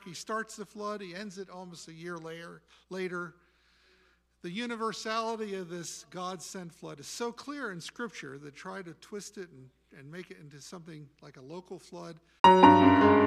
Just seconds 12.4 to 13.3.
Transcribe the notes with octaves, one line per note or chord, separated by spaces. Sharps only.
F#3 A#5
G2 A#5
F#2
G#3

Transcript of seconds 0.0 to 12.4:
He starts the flood. He ends it almost a year later. Later, the universality of this God sent flood is so clear in Scripture that try to twist it and, and make it into something like a local flood